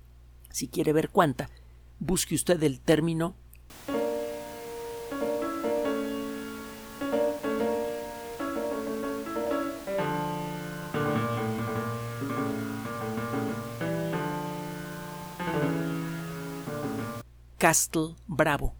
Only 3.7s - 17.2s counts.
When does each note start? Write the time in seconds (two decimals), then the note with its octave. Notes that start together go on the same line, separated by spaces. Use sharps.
3.88 C#4
3.93 A#3 D4
5.11 C#4
5.21 A#3 D4
5.42 C#4 E4
5.64 A#3 D4
5.84 A3 C#4
7.01 C#4
7.12 A#3 D4
7.43 A3 C#4
7.60 A#3 D4
8.39 C#4 E4
8.56 A#3 D4
8.71 A3 C#4
8.87 A3 C#4
9.03 A3 C#4
9.26 E4
9.36 A#3 D4
9.46 D4
9.51 C#4 E4
9.87 G3
9.98 D3 F3
10.94 A#2 D3
11.05 A2
11.15 A#2
11.37 A2
11.58 A#2
11.67 A2
11.75 A#2
12.21 C#3
12.29 A#2
12.37 A2 C#3
12.85 A#2
13.01 A2
13.17 A#2
13.33 A2 C#3
13.48 A#2
13.81 E3 G3
14.13 D3 F3
15.39 F3
15.47 E3
15.54 D3
15.62 C#3 E3
16.67 A#2 D3
16.83 A2 C#3
16.98 A#2